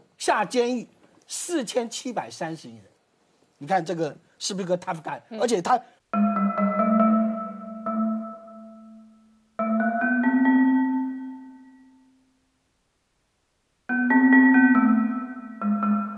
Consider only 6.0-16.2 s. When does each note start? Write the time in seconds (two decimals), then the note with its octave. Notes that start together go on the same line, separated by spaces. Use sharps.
6.14 G#3
6.36 G3
6.58 G3
6.79 A3
7.00 A3
7.86 A3
9.59 A3
9.80 A#3
10.01 B3
10.23 C4
10.45 C4
13.89 B3
14.10 C4
14.33 C4
14.54 B3
14.75 A3
15.62 G#3
15.83 G#3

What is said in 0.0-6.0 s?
下监狱？四千七百三十亿人。你看这个是不是个 tough guy？、而且他